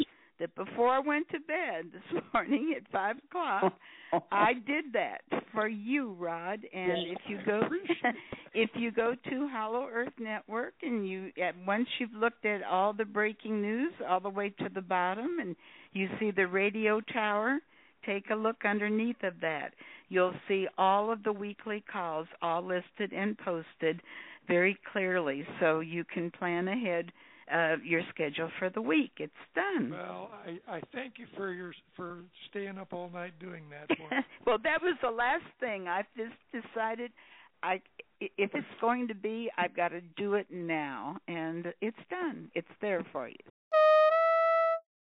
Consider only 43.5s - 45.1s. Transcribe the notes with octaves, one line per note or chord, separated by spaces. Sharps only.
D#5
E5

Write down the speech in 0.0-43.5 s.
that before I went to bed this morning at five o'clock, I did that for you, Rod. And if you go, if you go to Hollow Earth Network and you, at once you've looked at all the breaking news all the way to the bottom, and you see the radio tower, take a look underneath of that. You'll see all of the weekly calls all listed and posted very clearly, so you can plan ahead uh, your schedule for the week. It's done. Well, I I thank you for your for staying up all night doing that for me. well, that was the last thing. I've just decided I if it's going to be, I've got to do it now, and it's done. It's there for you.